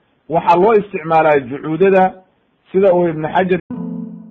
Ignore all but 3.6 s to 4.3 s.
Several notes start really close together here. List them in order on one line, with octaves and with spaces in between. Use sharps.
B3 A3 F3